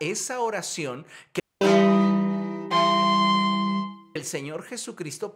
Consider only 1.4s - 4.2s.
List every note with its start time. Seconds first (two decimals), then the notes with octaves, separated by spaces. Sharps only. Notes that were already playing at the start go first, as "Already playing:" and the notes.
1.61 E3 G3 D#4 B4
2.71 E3 C6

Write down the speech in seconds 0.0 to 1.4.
esa oración que